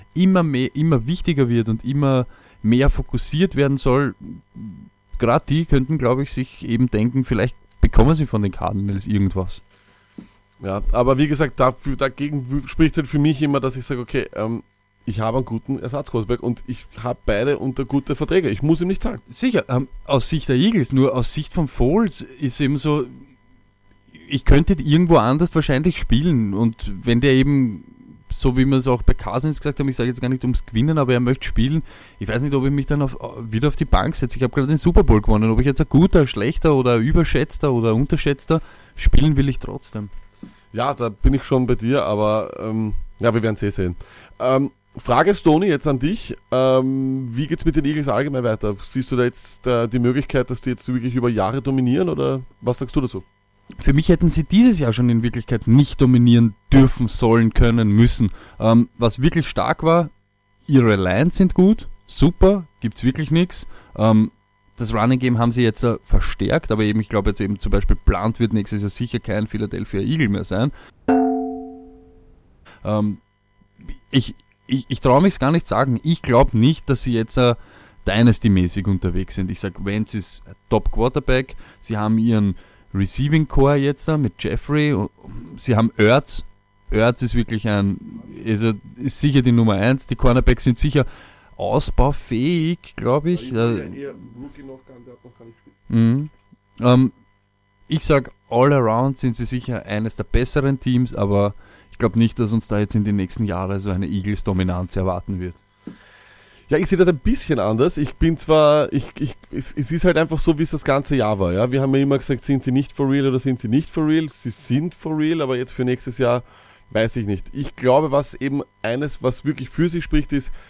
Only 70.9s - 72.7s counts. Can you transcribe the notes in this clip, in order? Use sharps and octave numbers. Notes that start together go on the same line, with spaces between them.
C4 A4 F5 F#5